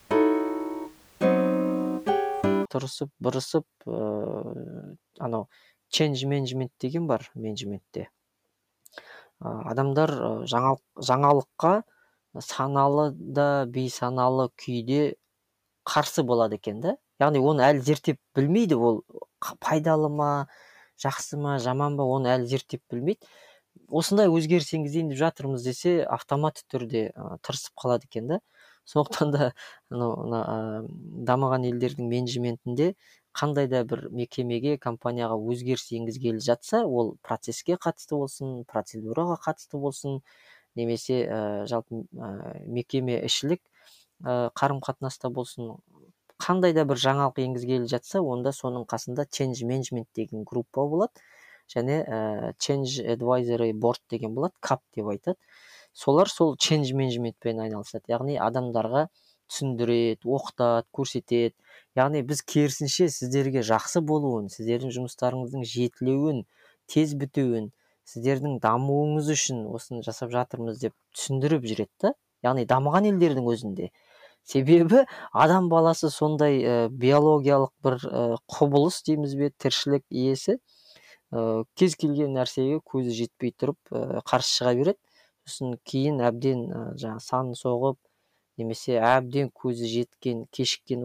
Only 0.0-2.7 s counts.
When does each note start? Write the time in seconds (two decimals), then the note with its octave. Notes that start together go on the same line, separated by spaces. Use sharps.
0.11 D#4 E4 F#4 A4 C#5
1.21 F#3 B3 C4 D#4 F#4
2.06 G4 G#4 C#5 F#5 G5
2.44 G3 D4 E4 B4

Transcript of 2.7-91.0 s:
тұрысып бұрысып ә, анау чендж менеджмент деген бар менеджментте. Адамдар жаңалық, жаңалыққа саналы да бейсаналы күйде қарсы болады екен да. Яғни оны әлі зерттеп білмейді ол пайдалы ма жақсы ма жаман ба оны әлі зерттеп білмейді. Осындай өзгеріс енгізейін деп жатырмыз десе автоматты түрде ә, тырысып қалады екен да. Сондықтан да анау дамыған елдердің менеджментінде қандай да бір мекемеге компанияға өзгеріс енгізгелі жатса ол процеске қатысты болсын процедураға қатысты болсын немесе ә, жалпы ә, мекеме ішілік ә, қарым қатынаста болсын қандай да бір жаңалық енгізгелі жатса онда соның қасында change management деген группа болады. Және ә, change advisory board деген болады кап деп айтады. Солар сол change менеджментпен айналысады. Яғни адамдарға түсіндіреді оқытады көрсетеді. Яғни біз керісінше сіздерге жақсы болуын сіздердің жұмыстарыңыздың жетілуін тез бітуін сіздердің дамуыңыз үшін осыны жасап жатырмыз деп түсіндіріп жүреді да. Яғни дамыған елдердің өзінде. Себебі адам баласы сондай ә, биологиялық бір ә, құбылыс дейміз бе тіршілік иесі. Ә, кез келген нәрсеге көзі жетпей тұрып ә, қарсы шыға береді. Сосын кейін әбден ә, жаңағы сан соғып немесе әбден көзі жеткен кешіккен